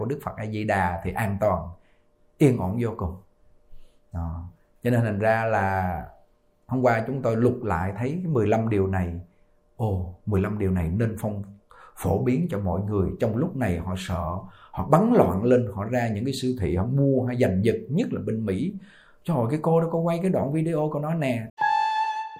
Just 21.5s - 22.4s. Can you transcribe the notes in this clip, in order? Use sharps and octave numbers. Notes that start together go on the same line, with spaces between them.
G#5 A5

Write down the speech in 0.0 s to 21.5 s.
đức phật a di đà thì an toàn, yên ổn vô cùng. Đó. cho nên thành ra là hôm qua chúng tôi lục lại thấy 15 điều này. Ồ 15 điều này nên phong phổ biến cho mọi người. Trong lúc này họ sợ họ bắn loạn lên họ ra những cái siêu thị họ mua hay giành giật nhất là bên mỹ. Trời ơi, cái cô đó có quay cái đoạn video cô nói nè.